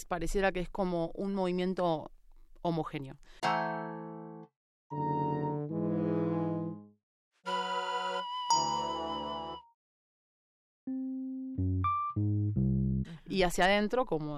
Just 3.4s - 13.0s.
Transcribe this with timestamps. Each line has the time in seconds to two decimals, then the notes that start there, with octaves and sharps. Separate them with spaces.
3.43 E3 A3 C5 F#5 G#5 A#5
4.92 F#1 D3 A#5
5.70 G#2 E3 G#3
7.46 F#3 B4 B5 F6
8.50 D2 E3 A#5
10.87 C4
11.58 F#2
11.84 D6
12.16 G#2
12.56 C2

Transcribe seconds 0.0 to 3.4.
pareciera que es como un movimiento homogéneo.